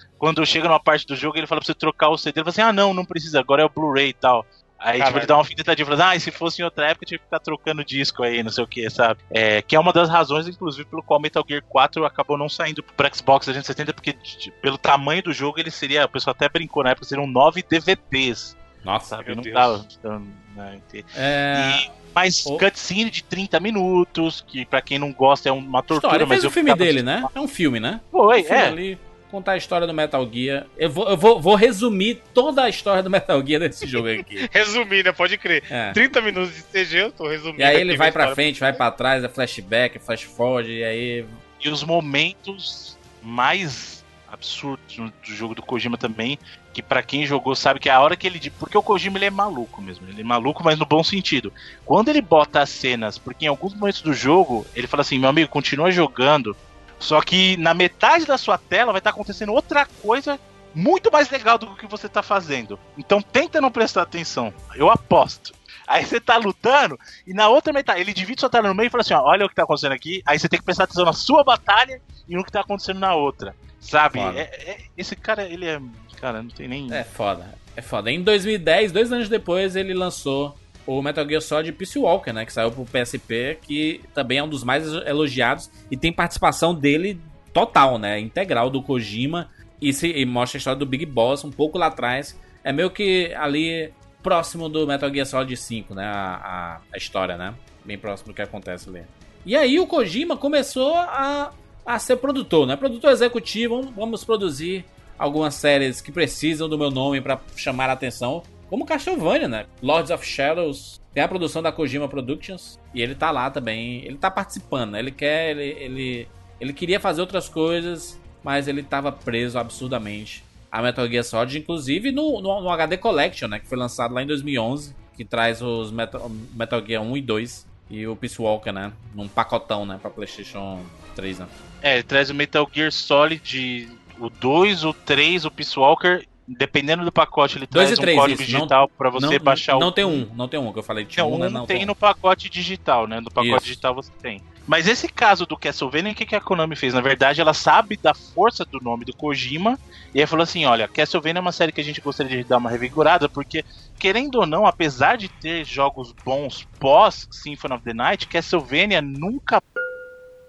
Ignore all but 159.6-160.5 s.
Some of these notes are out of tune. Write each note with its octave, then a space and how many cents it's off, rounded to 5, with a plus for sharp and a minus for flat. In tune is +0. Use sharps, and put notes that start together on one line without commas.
B4 +45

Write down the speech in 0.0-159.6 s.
quando chega numa parte do jogo, ele fala pra você trocar o CD. Ele fala assim: ah, não, não precisa, agora é o Blu-ray e tal. Aí tipo, ele dá uma alfinetadinha e fala: ah, e se fosse em outra época, tinha que ficar trocando disco aí, não sei o que, sabe? É, que é uma das razões, inclusive, pelo qual Metal Gear 4 acabou não saindo pro Xbox 360, porque tipo, pelo tamanho do jogo, ele seria, o pessoal até brincou na época, seriam 9 DVDs. Nossa, sabe? meu Não Deus. dava. então, né, É... e, mas cutscene de 30 minutos, que pra quem não gosta é uma tortura, História, ele mas o filme ficava dele, assistindo. né? É um filme, né? Foi, Um filme é. ali, contar a história do Metal Gear. Eu vou, eu vou, vou resumir toda a história do Metal Gear desse jogo aqui. Resumir, né? Pode crer. É. 30 minutos de CG, eu tô resumindo. E aí ele vai pra frente, vai pra trás, é flashback, flash forward, e aí. E os momentos mais absurdos do jogo do Kojima também, que pra quem jogou sabe que a hora que ele. Porque o Kojima ele é maluco mesmo. Ele é maluco, mas no bom sentido. Quando ele bota as cenas, porque em alguns momentos do jogo, ele fala assim: meu amigo, continua jogando. Só que na metade da sua tela vai estar acontecendo outra coisa muito mais legal do que você tá fazendo. Então tenta não prestar atenção. Eu aposto. Aí você tá lutando e na outra metade, ele divide sua tela no meio e fala assim: ó, olha o que tá acontecendo aqui. Aí você tem que prestar atenção na sua batalha e no que tá acontecendo na outra. Sabe? É- é- esse cara, ele é. Cara, não tem nem. É foda. É foda. Em 2010, dois anos depois, ele lançou o Metal Gear Solid Peace Walker, né? Que saiu pro PSP, que também é um dos mais elogiados e tem participação dele total, né? Integral do Kojima. E, se, e mostra a história do Big Boss um pouco lá atrás. É meio que ali próximo do Metal Gear Solid 5, né? A, a, a história, né? Bem próximo do que acontece ali. E aí o Kojima começou a, a ser produtor, né? Produtor executivo, vamos- produzir algumas séries que precisam do meu nome pra chamar a atenção, como Castlevania, né? Lords of Shadows tem a produção da Kojima Productions e ele tá lá também, ele tá participando, né? Ele quer, ele, ele, ele queria fazer outras coisas, mas ele tava preso absurdamente a Metal Gear Solid, inclusive no, no, no HD Collection, né? Que foi lançado lá em 2011, que traz os Metal, Metal Gear 1 e 2 e o Peace Walker, né? Num pacotão, né? Pra PlayStation 3, né? É, ele traz o Metal Gear Solid, o 2, o 3, o Peace Walker. Dependendo do pacote, ele 2 traz um 3, código isso. digital Não- pra você não, baixar o. Não tem um, não tem um, que eu falei tinha Não, um, né? Não, tem um. no pacote digital, né? No pacote Isso. digital você tem. Mas esse caso do Castlevania, o que, que a Konami fez? Na verdade, ela sabe da força do nome do Kojima e aí falou assim: olha, Castlevania é uma série que a gente gostaria de dar uma revigorada, porque, querendo ou não, apesar de ter jogos bons pós Symphony of the Night, Castlevania nunca